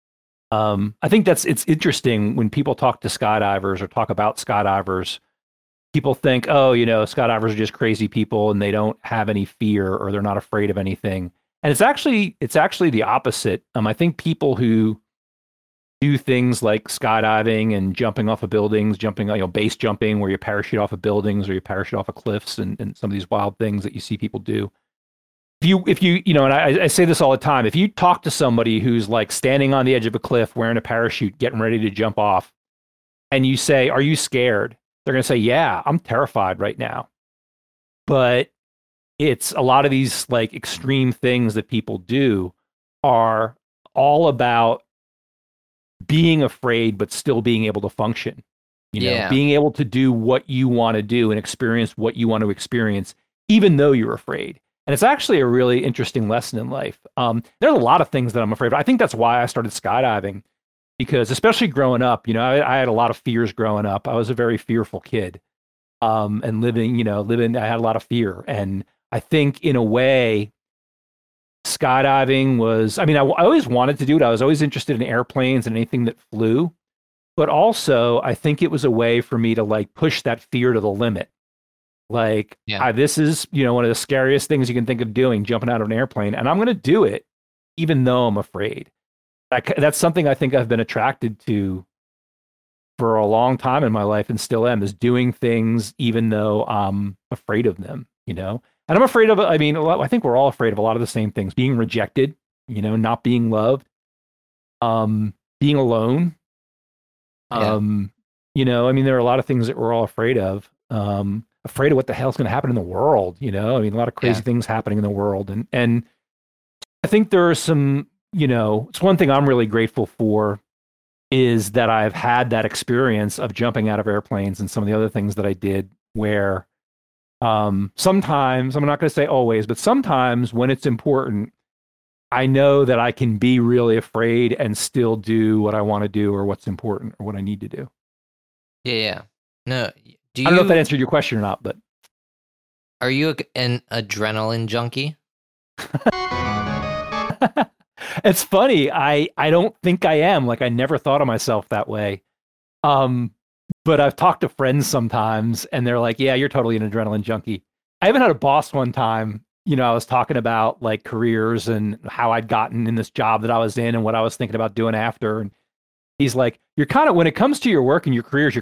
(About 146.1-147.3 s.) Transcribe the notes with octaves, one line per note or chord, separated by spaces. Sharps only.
F#4 C6 C#6
F2 B2 B4 C#6
G#2 F#5 D6
D2 G#3 C#5
D#5
A3 G#4 D5 C#6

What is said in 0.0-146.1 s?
Um, I think that's it's interesting when people talk to skydivers or talk about skydivers. People think, oh, you know, skydivers are just crazy people and they don't have any fear or they're not afraid of anything. And it's actually it's actually the opposite. Um, I think people who do things like skydiving and jumping off of buildings, jumping, you know, base jumping, where you parachute off of buildings or you parachute off of cliffs, and, and some of these wild things that you see people do. If you, if you, you know, and I, I say this all the time, if you talk to somebody who's like standing on the edge of a cliff, wearing a parachute, getting ready to jump off, and you say, "Are you scared?" They're going to say, "Yeah, I'm terrified right now." But it's a lot of these like extreme things that people do are all about being afraid but still being able to function you know? Yeah. being able to do what you want to do and experience what you want to experience even though you're afraid. And it's actually a really interesting lesson in life. Um, there's a lot of things that i'm afraid of. I think that's why i started skydiving because especially growing up you know I, I had a lot of fears growing up. I was a very fearful kid um, and living you know living i had a lot of fear. And i think in a way skydiving was i mean I, I always wanted to do it. I was always interested in airplanes and anything that flew. But also i think it was a way for me to like push that fear to the limit. Like Yeah. I, this is you know one of the scariest things you can think of doing jumping out of an airplane and i'm going to do it even though i'm afraid that, that's something i think i've been attracted to for a long time in my life and still am is doing things even though i'm afraid of them you know and i'm afraid of i mean lot- i think we're all afraid of a lot of the same things being rejected you know not being loved um being alone Yeah. um you know i mean there are a lot of things that we're all afraid of um afraid of what the hell's going to happen in the world you know i mean a lot of crazy Yeah. things happening in the world and and i think there are some you know it's one thing i'm really grateful for is that i've had that experience of jumping out of airplanes and some of the other things that i did where um sometimes i'm not going to say always but sometimes when it's important i know that i can be really afraid and still do what i want to do or what's important or what i need to do Yeah, yeah. No, do you i don't know if that answered your question or not but are you an adrenaline junkie?